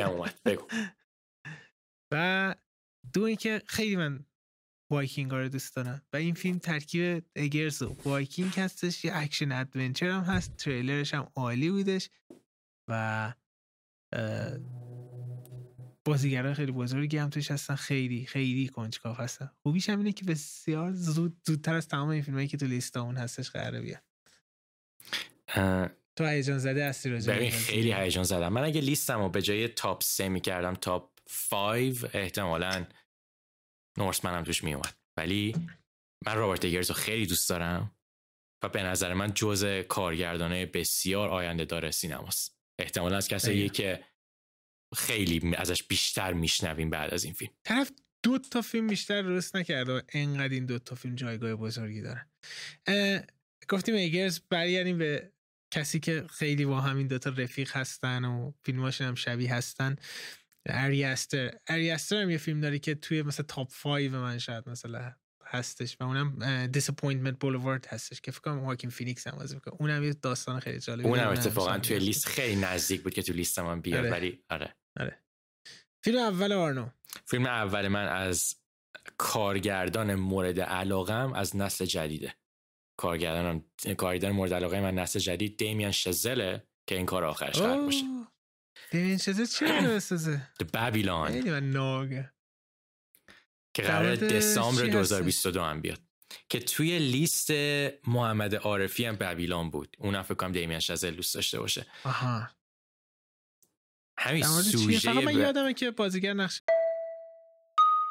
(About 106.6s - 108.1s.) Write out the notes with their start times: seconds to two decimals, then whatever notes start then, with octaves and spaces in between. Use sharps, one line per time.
106.68 E5
107.78 D#6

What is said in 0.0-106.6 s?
هم اومد. بگو. و دو اینکه خیلی من وایکینگ رو دوست دارم. و این فیلم ترکیب اگرز و وایکینگ هستش. یه action adventure هم هست. تریلرش هم عالی بودش. و بازیگران خیلی بزرگی هم توش هستن. خیلی خیلی کنجکاو هستن. خوبیش هم اینه که بسیار زود زودتر از تمام این فیلمایی که تو لیست اون هستش قراره بیاد تو هیجان زده هستی راجع ببین خیلی هیجان زدم من اگه لیستم رو به جای تاپ سه می‌کردم تاپ 5 احتمالا نورسمن هم توش میومد ولی من رابرت اگرز رو خیلی دوست دارم و به نظر من جز کارگردانه بسیار آینده داره سینماست. احتمالا از کسایی که خیلی ازش بیشتر میشنویم بعد از این فیلم. طرف دو تا فیلم بیشتر درست نکرده و انقدر این دو تا فیلم جایگاه بزرگی دارن گفتیم ایگرز برگردیم به کسی که خیلی با همین دوتا رفیق هستن و فیلماشون هم شبیه هستن. اریاستر اریاستر هم یه فیلم داره که توی مثلا تاپ 5 من شاید مثلا هستش و اونم Disappointment Boulevard هستش که فکر کنم واکین فینیکس هم بازی می‌کنه. اونم یه داستان خیلی جالبی اونم اتفاقا توی لیست خیلی نزدیک بود که تو لیست من بیاد آره. ولی آره. آره. فیلم اول آرنو. فیلم اول من از کارگردان مورد علاقم از نسل جدیده. کارگردانم کارگردان مورد علاقه من نسل جدید دیمیان شزله که این کار آخرش قرار باشه. دیمیان شزل چی بسازه؟ من ناگه. که قرار دسامبر 2022 هم بیاد. که توی لیست محمد عارفی هم بابیلون بود. اونم فکر کنم دیمیان شزل دوست داشته باشه. آها. همین سوژه من یادمه که بازیگر نقش